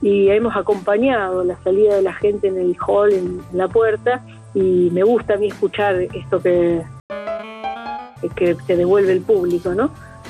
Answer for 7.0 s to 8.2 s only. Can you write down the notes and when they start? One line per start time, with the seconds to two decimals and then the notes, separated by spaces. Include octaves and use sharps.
7.10 G#3 D5
7.27 E5
7.39 G#3
7.43 A3
7.64 G5
7.75 A#3
7.86 G#5
7.98 B3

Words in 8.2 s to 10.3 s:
que devuelve el público, ¿no?